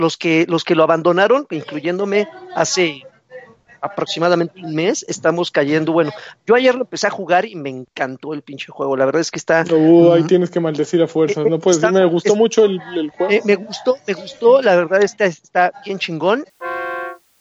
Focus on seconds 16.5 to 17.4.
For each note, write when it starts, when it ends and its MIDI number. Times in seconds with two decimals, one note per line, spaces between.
16.62 17.11 65
16.62 17.11 66
16.62 17.11 72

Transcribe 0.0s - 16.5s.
los que los que lo abandonaron, incluyéndome hace aproximadamente un mes estamos cayendo. Bueno, yo ayer lo empecé a jugar y me encantó el pinche juego. La verdad es que está. Uh, ahí tienes que maldecir a fuerza. no puedes. me gustó mucho el, juego. me gustó, me gustó. La verdad está, está bien chingón